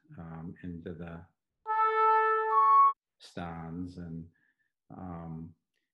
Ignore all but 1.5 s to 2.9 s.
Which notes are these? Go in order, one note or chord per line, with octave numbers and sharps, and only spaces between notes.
A4
C#6